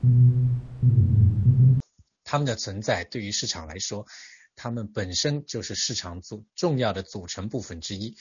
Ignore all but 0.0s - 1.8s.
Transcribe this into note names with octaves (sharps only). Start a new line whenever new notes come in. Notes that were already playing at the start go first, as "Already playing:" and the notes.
B2
B2
A2
G2
A2
G2
B2
C3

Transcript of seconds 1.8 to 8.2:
他们的存在对于市场来说，他们本身就是市场组重要的组成部分之一。